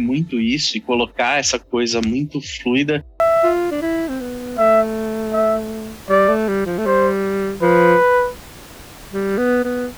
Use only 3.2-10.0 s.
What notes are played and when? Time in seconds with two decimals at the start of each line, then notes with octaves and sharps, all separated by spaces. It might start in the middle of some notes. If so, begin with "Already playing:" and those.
Already playing: E5
3.44 F4
3.71 D4
3.82 E4
4.09 C4
4.20 B3
4.58 A3 E5
5.33 E5
6.09 G3 D5
6.28 A3
6.48 G3
6.66 F3
6.78 A3
6.86 G3 C5
7.61 F3 B4
9.13 G3
9.38 B3
9.64 B3